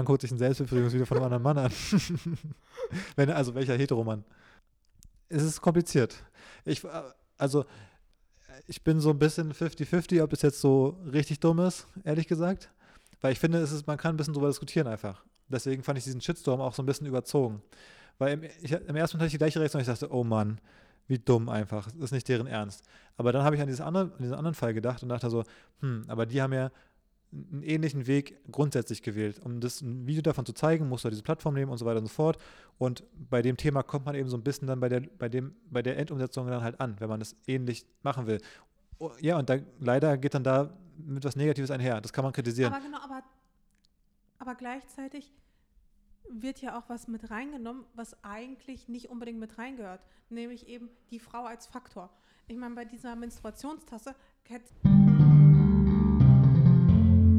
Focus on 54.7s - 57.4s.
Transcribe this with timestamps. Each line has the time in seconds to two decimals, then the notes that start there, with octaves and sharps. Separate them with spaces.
54.85 D3 G3
55.07 A#3
55.19 D3 F3
55.31 G3
55.53 D2
55.86 D2
56.20 C3 G3
56.43 D3
56.54 C3 E3
56.65 F3
56.88 F2 A3